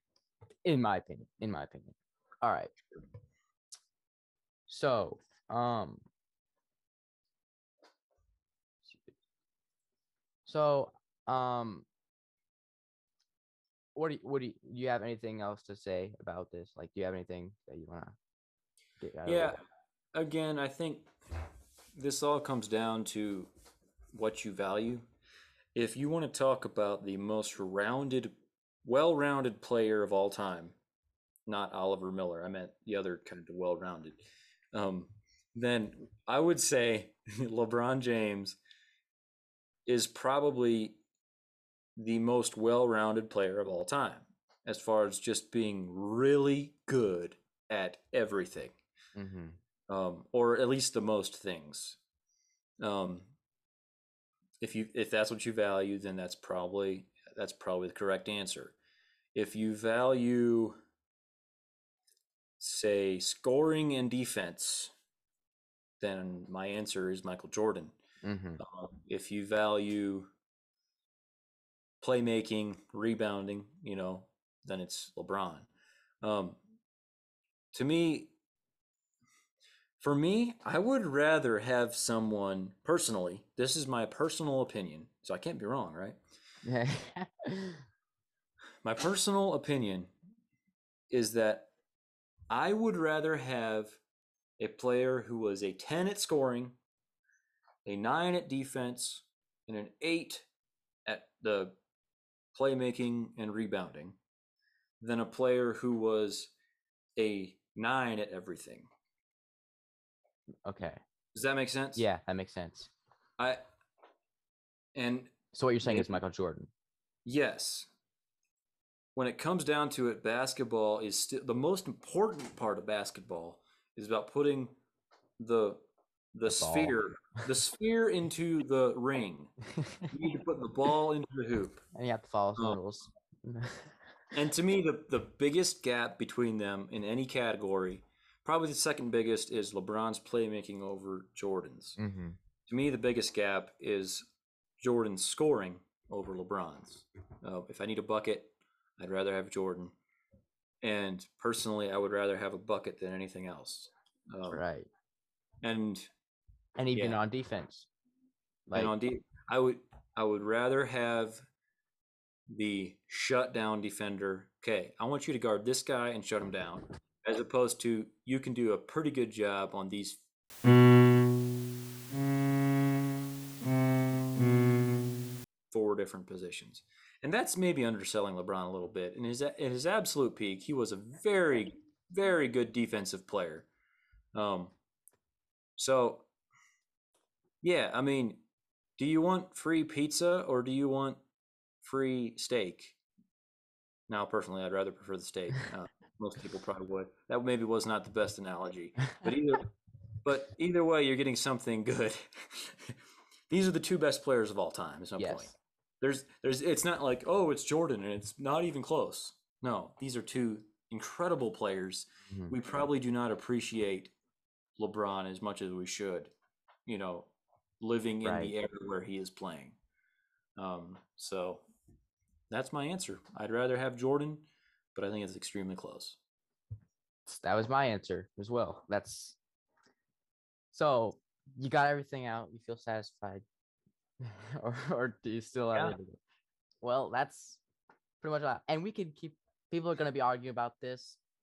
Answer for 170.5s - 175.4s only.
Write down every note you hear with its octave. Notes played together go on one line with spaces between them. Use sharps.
B2
C#3
C3
B2